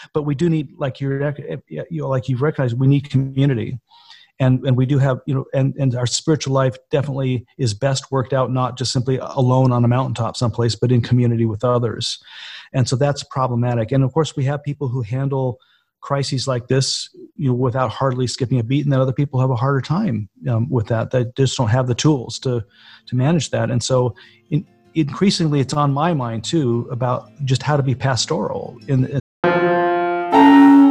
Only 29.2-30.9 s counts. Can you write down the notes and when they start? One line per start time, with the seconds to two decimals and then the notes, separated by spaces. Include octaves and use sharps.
29.44 F3
30.32 C#4 A4 G5 A#5